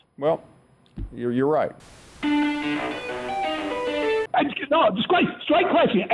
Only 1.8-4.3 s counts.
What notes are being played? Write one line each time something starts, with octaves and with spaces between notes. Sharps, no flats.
D4
D4
D3
B1
B4
B2
G5
D#4
G2
B4
D4
A4